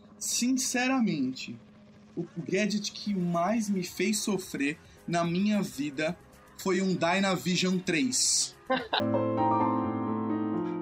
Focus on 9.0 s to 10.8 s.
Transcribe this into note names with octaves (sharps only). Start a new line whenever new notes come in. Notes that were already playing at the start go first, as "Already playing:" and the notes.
Already playing: A2 C4 C5 D5
A3 C5
D#4 G5 A#5
D6
C4 A5 C6
A2
A3
D#4
F3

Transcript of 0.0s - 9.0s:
sinceramente, o gadget que mais me fez sofrer na minha vida foi um Dynavision 3.